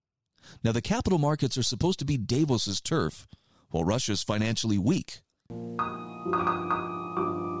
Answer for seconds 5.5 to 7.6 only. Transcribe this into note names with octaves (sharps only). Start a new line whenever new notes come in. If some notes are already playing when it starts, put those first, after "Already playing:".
Already playing: A#2 F3
D#6
G2 F3
D#6
D6
D#6
D#6
G2 F3 D6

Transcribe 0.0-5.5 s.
Now, the capital markets are supposed to be Davos's turf, while Russia's financially weak.